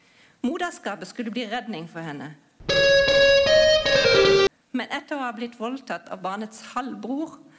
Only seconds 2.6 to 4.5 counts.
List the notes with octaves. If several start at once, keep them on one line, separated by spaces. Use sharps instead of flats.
C#5
C#5
D#5
C#5
C5
A#4
G4
G4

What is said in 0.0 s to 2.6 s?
Moderskapet skulle bli redning for henne,